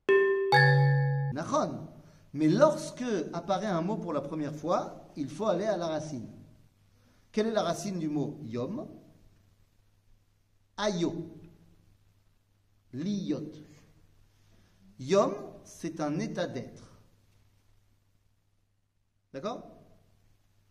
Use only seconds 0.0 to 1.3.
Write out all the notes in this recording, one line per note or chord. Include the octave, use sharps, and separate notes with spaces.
G4
C#3 B4 G#5 G#6 A6